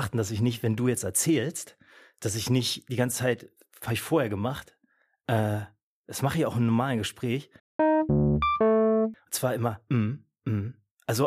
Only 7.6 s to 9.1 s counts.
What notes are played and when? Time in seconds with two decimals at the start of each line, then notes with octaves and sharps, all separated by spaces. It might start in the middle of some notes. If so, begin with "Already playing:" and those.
7.79 D#4
8.09 D2
8.42 D6
8.61 A3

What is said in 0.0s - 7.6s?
achten, dass ich nicht, wenn du jetzt erzählst, dass ich nicht die ganze Zeit, habe ich vorher gemacht, äh, das mache ich auch im normalen Gespräch,